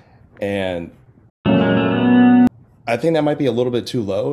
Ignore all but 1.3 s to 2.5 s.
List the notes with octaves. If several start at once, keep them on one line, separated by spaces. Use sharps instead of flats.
A#2 F#3 A3 A#3 C#4
G#3
A3
B3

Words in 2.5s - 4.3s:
I think that might be a little bit too low.